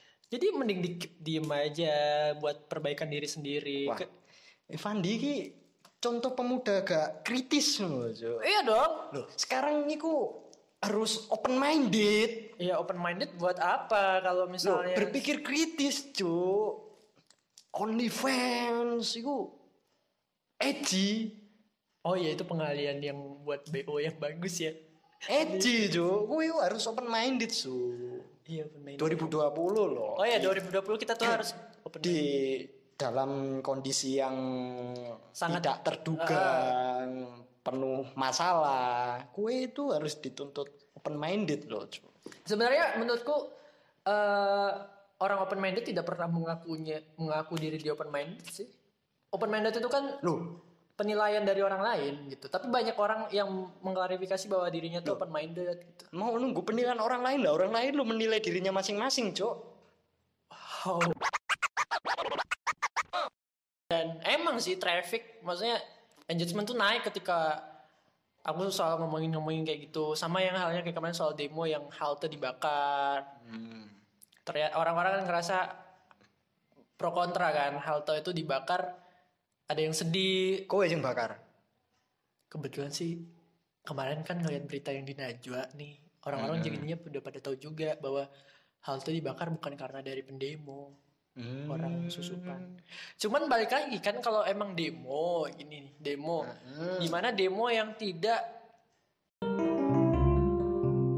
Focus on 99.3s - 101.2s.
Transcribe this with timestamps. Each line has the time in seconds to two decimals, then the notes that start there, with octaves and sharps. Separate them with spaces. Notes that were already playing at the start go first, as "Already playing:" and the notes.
99.42 G3 A#4
99.59 E4
99.65 G3
99.78 C#4
99.89 C3
99.94 E4
100.13 C#2 F4
100.36 G3
100.60 G3
100.84 C3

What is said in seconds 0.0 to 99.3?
Jadi mending di diem aja buat perbaikan diri sendiri. Wah. Ke- eh, Fandi ki Contoh pemuda agak kritis loh iya dong. Loh. Sekarang niku Harus open minded ya open minded buat apa kalau Loh, misalnya berpikir kritis, cu. OnlyFans itu edgy. oh iya itu pengalian yang buat BO yang bagus ya Edgy, cu. Kuwi harus open minded, su. iya open minded 2020 loh. oh ya 2020 kita tuh harus open Di dalam kondisi yang Sangat- tidak terduga, penuh masalah, kue itu harus dituntut open minded loh. Sebenarnya menurutku eh, orang open minded tidak pernah mengakunya mengaku diri dia open minded sih. Open minded itu kan Loh, penilaian dari orang lain gitu. Tapi banyak orang yang mengklarifikasi bahwa dirinya tuh open minded gitu. mau nunggu penilaian orang lain lah. Orang lain lo menilai dirinya masing-masing, cok. Wow. Dan emang sih traffic maksudnya engagement tuh naik ketika aku soal ngomongin-ngomongin kayak gitu. Sama yang halnya kayak kemarin soal demo yang halte dibakar. Ternyata orang-orang kan ngerasa pro kontra kan halte itu dibakar ada yang sedih. Kowe yang bakar. kebetulan sih kemarin kan ngeliat berita yang di Najwa nih orang-orang jadinya udah pada tahu juga bahwa halte dibakar bukan karena dari pendemo Hmm. orang susupan cuman balik lagi kan kalau emang demo nih demo di mana demo yang tidak